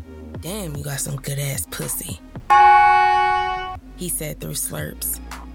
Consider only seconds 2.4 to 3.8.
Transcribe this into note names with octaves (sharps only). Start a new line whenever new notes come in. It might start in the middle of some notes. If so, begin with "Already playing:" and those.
F#4 G#5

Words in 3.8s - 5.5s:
he said through slurps.